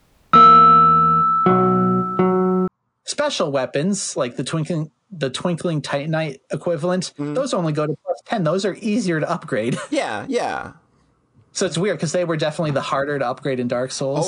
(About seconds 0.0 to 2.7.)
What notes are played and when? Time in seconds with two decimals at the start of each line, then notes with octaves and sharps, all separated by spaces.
0.33 E2 A#3 E6
1.46 B1 F#3
2.19 F#3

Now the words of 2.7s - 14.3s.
special weapons like the twinkling the twinkling titanite equivalent mm-hmm. those only go to plus 10 those are easier to upgrade. Yeah, yeah. so it's weird because they were definitely the harder to upgrade in dark souls.